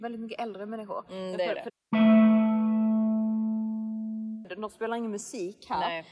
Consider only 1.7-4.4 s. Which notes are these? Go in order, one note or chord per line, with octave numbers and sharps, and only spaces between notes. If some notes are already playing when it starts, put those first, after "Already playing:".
A3 B4 E5